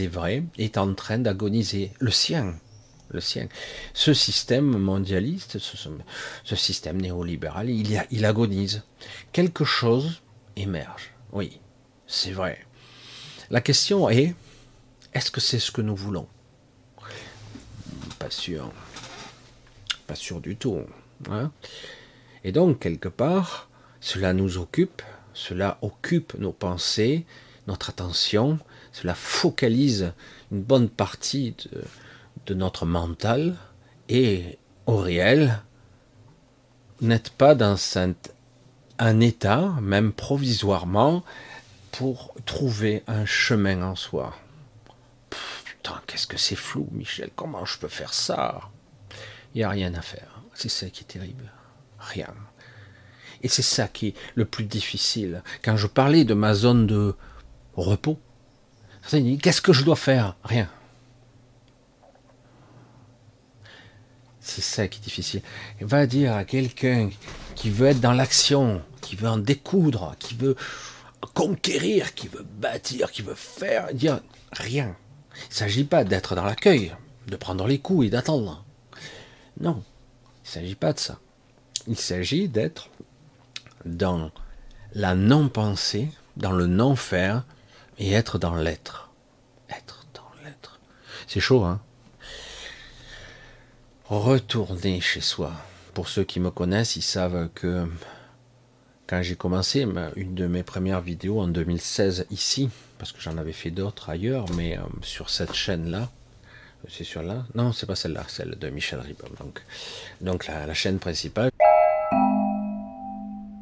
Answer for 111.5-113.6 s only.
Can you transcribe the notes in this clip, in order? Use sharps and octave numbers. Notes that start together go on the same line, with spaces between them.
D#5 F5 G5 G#5 E6
G#3 G5